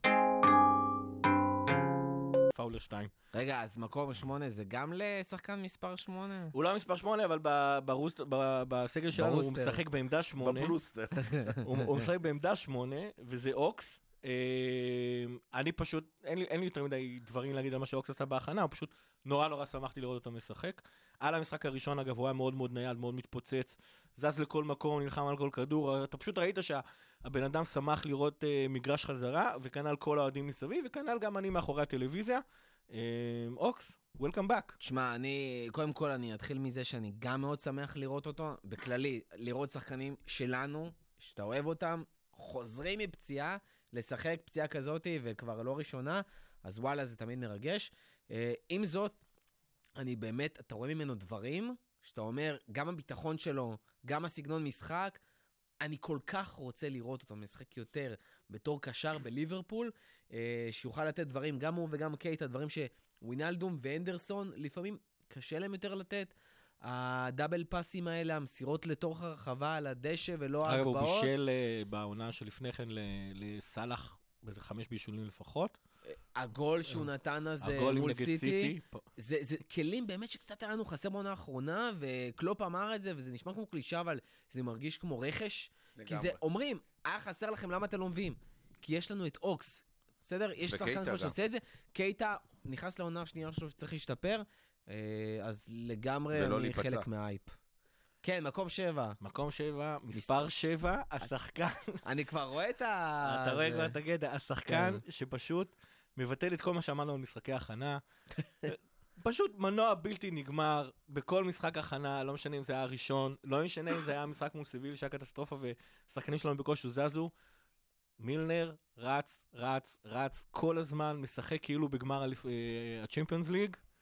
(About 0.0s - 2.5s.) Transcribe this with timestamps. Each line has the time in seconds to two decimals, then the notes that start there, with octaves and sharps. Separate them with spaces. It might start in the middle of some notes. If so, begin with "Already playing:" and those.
0.04 G#3 C4 D#4
0.43 G2 G#4 D6
1.24 G2 C4 B5
1.67 C#3 F3
2.34 C5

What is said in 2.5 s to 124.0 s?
פאולר 2. רגע, אז מקום שמונה זה גם לשחקן מספר שמונה? הוא לא מספר 8, אבל ב- ברוסט- ב- בסגל שלנו הוא. משחק בעמדה 8. בברוסטר. הוא הוא משחק בעמדה 8, וזה אוקס. אה, אני פשוט, אין לי, אין לי יותר מדי דברים להגיד על מה שאוקס עשה בהכנה, הוא פשוט נורא נורא שמחתי לראות אותו משחק. על המשחק הראשון, אגב, הוא היה מאוד מאוד נייד, מאוד מתפוצץ, זז לכל מקום, נלחם על כל כדור, אתה פשוט ראית שהבן אדם שמח לראות אה, מגרש חזרה, וכנ"ל כל האוהדים מסביב, וכנ"ל גם אני מאחורי הטלוויזיה. אה, אוקס, Welcome back. תשמע, אני, קודם כל אני אתחיל מזה שאני גם מאוד שמח לראות אותו. בכללי, לראות שחקנים שלנו, שאתה אוהב אותם, חוזרים מפציעה, לשחק פציעה כזאת, וכבר לא ראשונה, אז וואלה, זה תמיד מרגש. אה, עם זאת, אני באמת, אתה רואה ממנו דברים, שאתה אומר, גם הביטחון שלו, גם הסגנון משחק, אני כל כך רוצה לראות אותו משחק יותר בתור קשר בליברפול, אה, שיוכל לתת דברים, גם הוא וגם קייטה, דברים שווינלדום ואנדרסון, לפעמים קשה להם יותר לתת. הדאבל פאסים האלה, המסירות לתוך הרחבה על הדשא ולא אגב, הוא ההגבהות. בישל אה, בעונה שלפני כן ל- לסאלח באיזה חמש בישולים לפחות. הגול שהוא נתן אז מול סיטי. סיטי. זה, זה כלים באמת שקצת היה לנו חסר בעונה האחרונה, וקלופ אמר את זה, וזה נשמע כמו קלישה, אבל זה מרגיש כמו רכש. כי זה, לגמרי. אומרים, היה חסר לכם, למה אתם לא מביאים? כי יש לנו את אוקס, בסדר? יש שחקן גם. שעושה את זה. קייטה נכנס לעונה השנייה שלו שצריך להשתפר, אז לגמרי אני להיפצע. חלק מהאייפ. כן, מקום שבע. מקום שבע, מספר שבע, השחקן, אני כבר רואה את ה... אתה רואה כבר את הגדע, השחקן כן. שפשוט מבטל את כל מה שאמרנו על משחקי הכנה. פשוט מנוע בלתי נגמר בכל משחק הכנה, לא משנה אם זה היה הראשון, לא משנה אם זה היה משחק מול סיביל שהיה קטסטרופה ושחקנים שלנו בקושי זזו. מילנר רץ, רץ, רץ כל הזמן, משחק כאילו בגמר אה, הצ'מפיונס ליג,